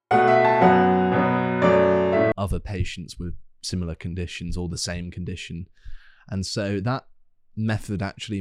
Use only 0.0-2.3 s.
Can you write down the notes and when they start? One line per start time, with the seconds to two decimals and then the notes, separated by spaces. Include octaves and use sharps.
0.11 B2 A3 F#5
0.28 E5
0.45 A5
0.61 F#2 F#3 B3 F#5
1.12 B2 F#3 B3
1.62 F#2 F#3 A3 D5
2.12 A2 A3 E5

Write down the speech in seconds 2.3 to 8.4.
other patients with similar conditions or the same condition. And so that method actually